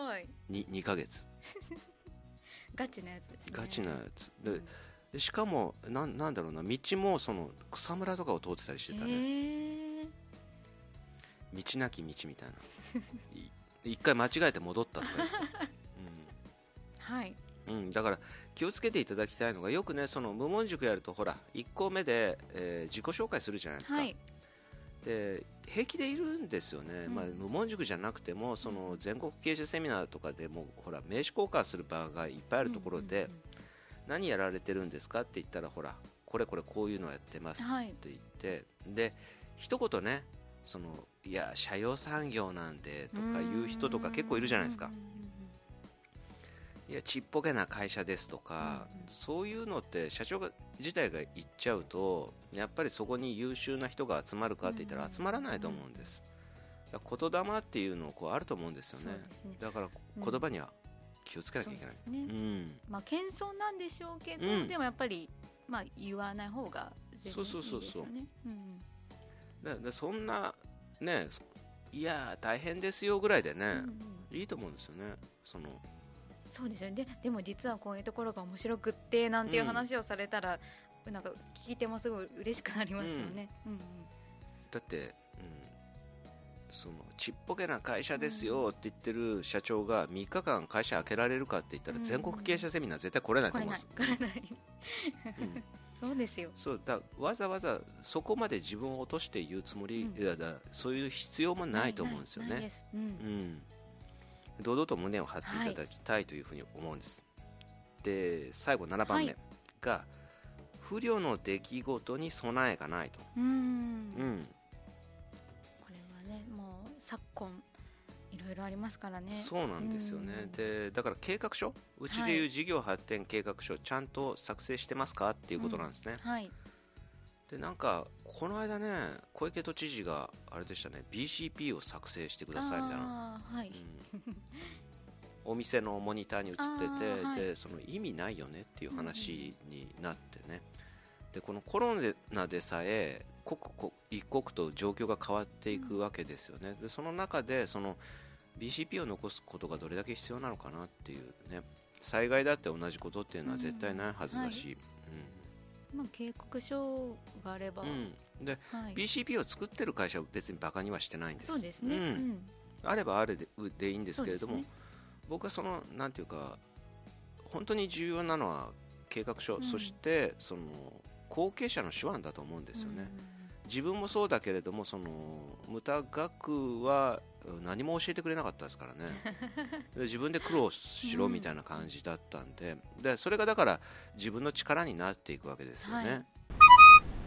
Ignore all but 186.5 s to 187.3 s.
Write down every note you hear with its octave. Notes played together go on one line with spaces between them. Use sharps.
D#6
B5
D#6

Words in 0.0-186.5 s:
い。2, 2ヶ月。ガチなやつですね。ガチなやつ。でうん。でしかもなんなんだろうな。道もその草むらとかを通ってたりしてたね。へえ。道なき道みたいな。い一回間違えて戻ったとかですよ、はい。うん。うん、だから 気をつけていただきたいのがよくねその無門塾やるとほら1校目で、えー自己紹介するじゃないですか、はい で平気でいるんですよね、うん。まあ、無門塾じゃなくてもその全国経営者セミナーとかでもほら名刺交換する場がいっぱいあるところで、何やられてるんですかって言ったらほらこれこれこういうのやってますって言って、で一言ねそのいや社用産業なんでとか言う人とか結構いるじゃないですか。うんうんうんいやちっぽけな会社ですとか、うんうん。そういうのって社長が自体が言っちゃうとやっぱりそこに優秀な人が集まるかって言ったら集まらないと思うんです、だから言霊っていうのこうあると思うんですよね。ね。だからうん。言葉には気をつけなきゃいけない、そうですね。うん。まあ謙遜なんでしょうけど、うん。でもやっぱりまあ言わない方が全然いいですそうそう。そうそうよね。うんだだそんなねいや大変ですよぐらいでね、うんうんうん。いいと思うんですよね。そのそうですよね。ででも実はこういうところが面白くってなんていう話をされたら、なんか聞き手もすごい嬉しくなりますよね、うん。うんだって、うん、そのちっぽけな会社ですよって言ってる社長が3日間会社開けられるかって言ったらうん。全国経営者セミナー絶対来れないと思うんですない。これない。うん。そうですよ。そうだわざわざそこまで自分を落として言うつもり、うん。いやだそういう必要もないと思うんですよね。ないです、うん。うん、堂々と胸を張っていただきたいというふうに思うんです、で最後7番目はい。が、不慮の出来事に備えがないと、うん。うん。これはねもう昨今いろいろありますからね。そうなんですよね、うん。でだから計画書？うちでいう事業発展計画書、ちゃんと作成してますか？っていうことなんですね、はい でなんかこの間ね小池都知事があれでしたね BCP を作成してくださいみたいな、はい、うん。お店のモニターに映ってて、い。でその意味ないよねっていう話になってね、でこのコロナでさえ刻々一刻と状況が変わっていくわけですよね、でその中でその BCP を残すことがどれだけ必要なのかなっていうね。災害だって同じことっていうのは絶対ないはずだし、まあ、計画書があれば、うん。うんではい。BCP を作ってる会社は別にバカにはしてないんです。そうですね、ううん。んあればあれででいいんですけれども、ね。僕はそのなんていうか本当に重要なのは計画書、うん。そしてその後継者の手腕だと思うんですよね、自分もそうだけれどもその無駄学はうん何も教えてくれなかったですからね。で自分で苦労しろみたいな感じだったんで,、でそれがだから自分の力になっていくわけですよね、はい。うん